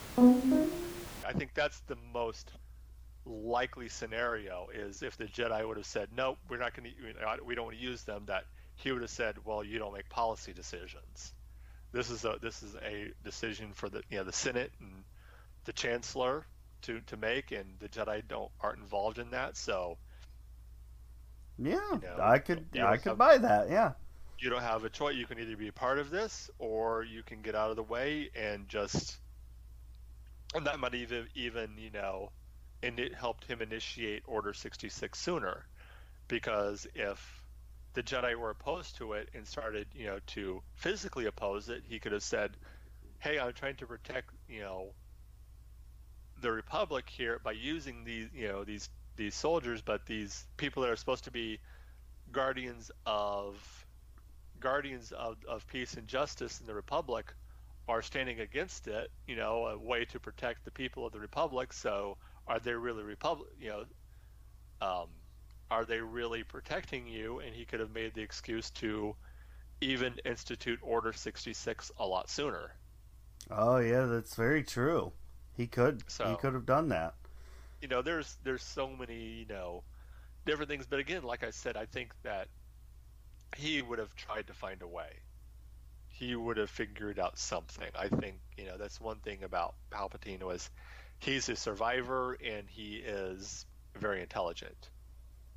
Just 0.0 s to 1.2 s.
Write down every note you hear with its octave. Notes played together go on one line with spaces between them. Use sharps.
B3
C#4
C4
D#4
F4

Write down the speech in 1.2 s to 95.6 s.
I think that's the most likely scenario is if the Jedi would have said, "Nope, we're not going to. We don't want to use them." That he would have said, "Well, you don't make policy decisions. This is a this is a decision for the you know the Senate and the Chancellor to to make, and the Jedi don't aren't involved in that. So Yeah, know, I could you I could have- buy that. Yeah. you don't have a choice. You can either be a part of this, or you can get out of the way and just. And that might even even you know, and it helped him initiate Order sixty six sooner, because if the Jedi were opposed to it and started you know to physically oppose it, he could have said, "Hey, I'm trying to protect you know." The Republic here by using these, you know, these these soldiers, but these people that are supposed to be guardians of guardians of, of peace and justice in the republic are standing against it you know a way to protect the people of the republic so are they really republic you know um, are they really protecting you and he could have made the excuse to even institute order 66 a lot sooner Oh yeah, that's very true. He could he could have done that. You know there's there's so many you know different things. But again like i said i think that he would have tried to find a way. He would have figured out something. I think you know that's one thing about palpatine was he's a survivor and he is very intelligent.